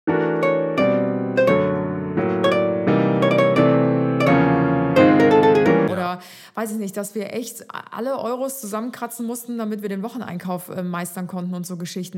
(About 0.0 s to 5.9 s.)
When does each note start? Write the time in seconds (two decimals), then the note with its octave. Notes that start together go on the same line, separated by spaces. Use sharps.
0.07 E3 A3 D4 F#4 A#4
0.43 C#5
0.77 B2 G3 C4 D5
1.37 C5
1.47 F#2 D3 F#3 A3 C#5
2.17 A2 F#3 A#3
2.44 C#5
2.52 D5
2.87 C3 E3 G3 A#3 D#4
3.22 C#5
3.31 D5
3.38 C#5
3.56 C3 E3 A3 C4 D5
4.20 D5
4.26 E2 C#3 F3 A#3 C#4 C#5
4.96 G#2 D#3 G#3 C4 F4 C5
5.20 A#4
5.31 A4
5.43 A4
5.55 G#4
5.66 E3 G3 A#3 C#4 A#4